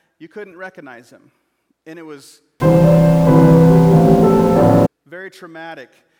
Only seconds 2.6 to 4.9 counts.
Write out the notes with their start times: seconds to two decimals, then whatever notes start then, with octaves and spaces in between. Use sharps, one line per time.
2.61 C2 C3 E3 C5
2.84 D5
3.27 C2 C3 E3 B4
3.70 G4
3.91 A1 A2 F3 B3 F4
4.07 G4
4.23 A4
4.39 C5
4.55 A1 A2 F3 B3 D5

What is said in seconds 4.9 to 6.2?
very traumatic